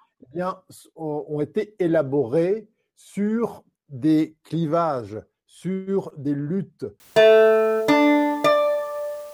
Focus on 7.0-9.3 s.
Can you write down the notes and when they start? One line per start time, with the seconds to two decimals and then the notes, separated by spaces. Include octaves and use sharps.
7.16 A3
7.88 D4
8.44 D5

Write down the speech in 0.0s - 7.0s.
eh bien, ont été élaborées sur des clivages, sur des luttes,